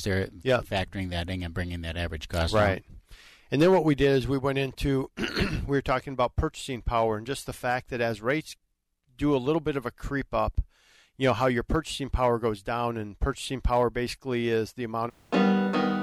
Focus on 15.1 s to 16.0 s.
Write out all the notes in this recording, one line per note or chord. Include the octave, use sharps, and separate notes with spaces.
D#3 G3 B3
D#3 G3 B3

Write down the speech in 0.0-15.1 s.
They're Yeah. factoring that in and bringing that average cost Right. down. And then what we did is we went into we were talking about purchasing power and just the fact that as rates do a little bit of a creep up, you know how your purchasing power goes down and purchasing power basically is the amount